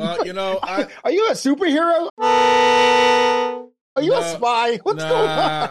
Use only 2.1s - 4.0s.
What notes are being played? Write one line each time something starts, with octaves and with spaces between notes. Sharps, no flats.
B3 A4 A#4